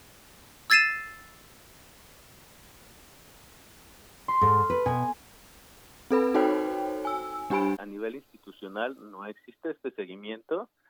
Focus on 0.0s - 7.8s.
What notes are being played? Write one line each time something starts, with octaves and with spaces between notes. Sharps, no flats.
E6 G#6 A6 C7 D#7 E7
C6 B6
G#2 A4 F6
B4
B2 G#5
C4 A4 B4 B5
D#4 F#4 A4 C5 C#5 G5
G#5 E6
G3 D4 G4 G#5 B5 D7